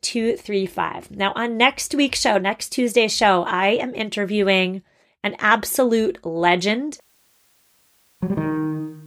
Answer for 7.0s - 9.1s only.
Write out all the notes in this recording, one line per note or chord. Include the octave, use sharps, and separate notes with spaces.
F#3
G3
D#3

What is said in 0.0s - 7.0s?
235. Now, on next week's show, next Tuesday's show, I am interviewing an absolute legend.